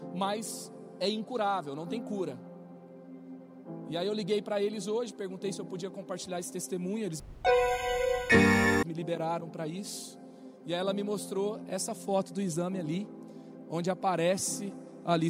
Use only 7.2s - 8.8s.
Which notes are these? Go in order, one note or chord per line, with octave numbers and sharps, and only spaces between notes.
B4 C5 F#5
G2 A#3 A6 A#6 C#7 D#7